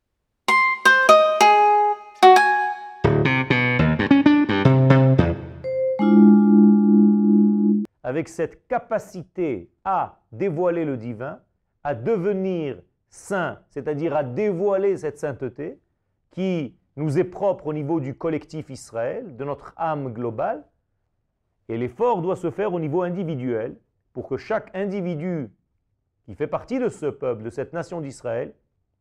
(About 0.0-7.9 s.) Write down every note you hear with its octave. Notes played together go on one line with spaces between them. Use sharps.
C6
C5
D#5
G#4
F#4
G#5
D1
C3
B2
D#2
G2
C#4
D4
G2
C3
C3
E2
C5
G#3 D4 E4 F4